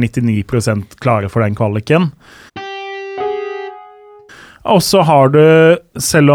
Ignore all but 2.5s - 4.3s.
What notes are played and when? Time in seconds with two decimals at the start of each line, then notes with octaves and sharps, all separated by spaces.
2.57 G4
3.18 G#4 F#5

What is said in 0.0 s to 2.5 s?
99% klare for den kvaliken.